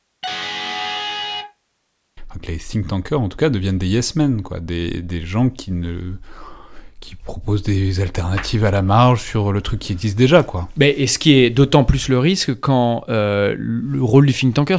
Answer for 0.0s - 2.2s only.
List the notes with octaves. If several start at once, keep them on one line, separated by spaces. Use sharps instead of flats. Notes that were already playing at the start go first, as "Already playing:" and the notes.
G#4 F#5